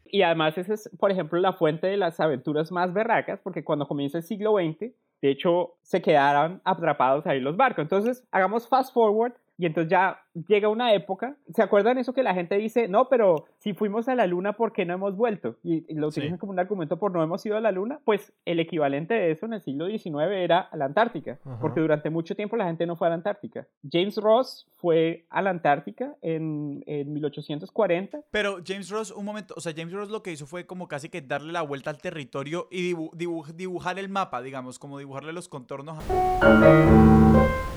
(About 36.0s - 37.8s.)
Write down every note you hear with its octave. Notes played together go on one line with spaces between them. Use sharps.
F#4
A2 D#4 C#5 F6 F#6
D#3 E4 C#5 D#5 B6
D#2 A2
C5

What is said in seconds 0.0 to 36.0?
Y además esa es, por ejemplo, la fuente de las aventuras más berracas, porque cuando comienza el siglo XX, de hecho, se quedaron atrapados ahí los barcos. Entonces, hagamos fast forward y entonces ya llega una época, ¿se acuerdan eso que la gente dice, no, pero si fuimos a la luna, ¿por qué no hemos vuelto? Y, lo utilizan como un argumento por no hemos ido a la luna, pues el equivalente de eso en el siglo XIX era la Antártica, porque durante mucho tiempo la gente no fue a la Antártica. James Ross fue a la Antártica en, en 1840. Pero James Ross, un momento, o sea, James Ross lo que hizo fue como casi que darle la vuelta al territorio y dibujar el mapa, digamos, como dibujarle los contornos